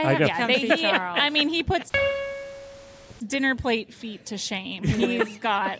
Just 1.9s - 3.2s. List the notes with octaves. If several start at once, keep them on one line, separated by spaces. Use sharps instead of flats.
C#5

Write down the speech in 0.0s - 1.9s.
have, know. yeah, they, he, I mean, he puts